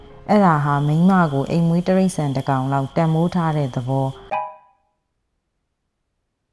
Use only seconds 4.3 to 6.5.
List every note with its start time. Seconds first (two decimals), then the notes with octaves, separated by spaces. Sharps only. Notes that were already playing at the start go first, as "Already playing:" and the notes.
4.31 D#5 G5 G#5 B5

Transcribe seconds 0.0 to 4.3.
အဲ့ဒါဟာမိန်းမကိုအိမ်မွေးတရိษံတကောင်လောက်တန်မိုးထားတဲ့သဘော